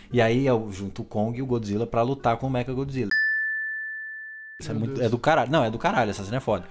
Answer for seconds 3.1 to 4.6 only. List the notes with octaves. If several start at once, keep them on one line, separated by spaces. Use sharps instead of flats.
A6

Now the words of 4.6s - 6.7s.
Isso é muito. Deus. É do caralho. Não, é do caralho, essa cena é foda.